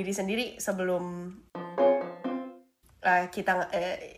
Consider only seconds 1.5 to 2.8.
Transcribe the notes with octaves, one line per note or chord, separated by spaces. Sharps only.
F3
C4 F4 G#4 C#5
F3
C4 F4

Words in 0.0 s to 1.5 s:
diri sendiri sebelum